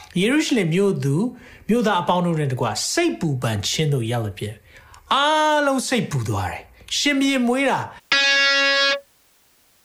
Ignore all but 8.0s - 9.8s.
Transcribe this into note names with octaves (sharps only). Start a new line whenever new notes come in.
C#4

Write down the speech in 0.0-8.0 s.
ယေရုရှလင်မြို့သူမြို့သားအပေါင်းတို့နဲ့တကွစိတ်ပူပန်ခြင်းတို့ရောက်တဲ့ပြည့်အားလုံးစိတ်ပူသွားတယ်ရှင်ပြေမွေးတာ